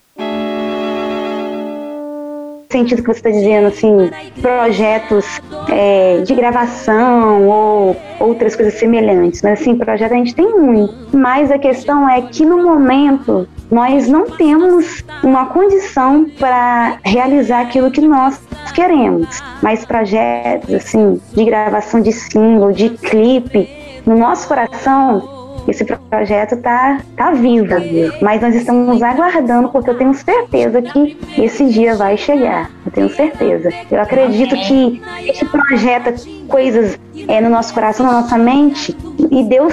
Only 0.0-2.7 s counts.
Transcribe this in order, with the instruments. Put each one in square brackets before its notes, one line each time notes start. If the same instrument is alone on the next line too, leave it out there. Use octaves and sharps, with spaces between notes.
[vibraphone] A3 [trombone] D4 [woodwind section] F#4 [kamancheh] G#4 E5